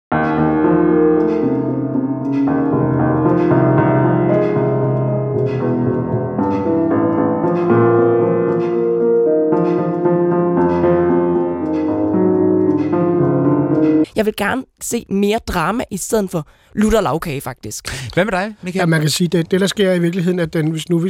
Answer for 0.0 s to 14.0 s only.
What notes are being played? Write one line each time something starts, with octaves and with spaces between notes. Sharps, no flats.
D#2
D#2
F3
A#3
A3
C3
C3
C3
C#3
D#2
F1
D#2
F3
C2
C2
F3
G#3
C2
C2
G#3
E1
E2
E1
E1
G2
E3
A1
A1
F3
A#2
C4
F3
F3
A#3
A#3
D#4
F3
F3
F3
F3
F2
F3
F2
F2
D#3
G#2
F#3
G#2
D3
F3
F#1
D3
D#3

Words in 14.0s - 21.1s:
Jeg vil gerne se mere drama, i stedet for lutter lavkage, faktisk. Hvad med dig, Michael? Ja, man kan sige, det, det der sker i virkeligheden, at den, hvis nu vi